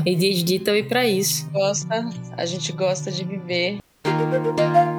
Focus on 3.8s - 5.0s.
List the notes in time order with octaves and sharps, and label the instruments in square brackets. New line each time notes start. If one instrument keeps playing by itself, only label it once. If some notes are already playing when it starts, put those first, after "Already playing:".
[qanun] D#3 A#3 F4 [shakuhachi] G4
[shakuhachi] A#4
C5
A#4
[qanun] D#3 A#3 F4 [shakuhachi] D#5
[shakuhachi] F5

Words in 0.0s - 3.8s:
ADHD tá aí pra isso. Gosta, a gente gosta de viver.